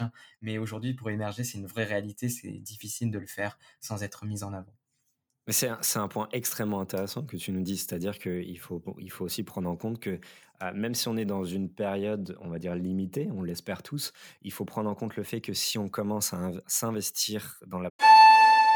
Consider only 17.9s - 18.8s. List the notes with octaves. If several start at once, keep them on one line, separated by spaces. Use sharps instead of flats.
A5